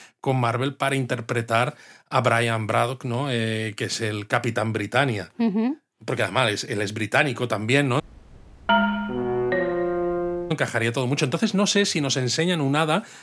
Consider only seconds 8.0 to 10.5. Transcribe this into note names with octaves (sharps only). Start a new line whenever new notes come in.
G#3 A#5
B2
F3 C#5